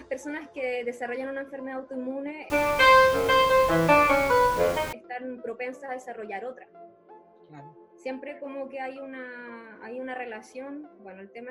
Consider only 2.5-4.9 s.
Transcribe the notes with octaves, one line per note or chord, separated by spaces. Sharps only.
D4
C5
F#2
C5
C5
E3
D4
C#4
B4
F2
D#4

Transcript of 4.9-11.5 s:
están propensas a desarrollar otra. Claro siempre como que hay una, hay una relación, bueno, el tema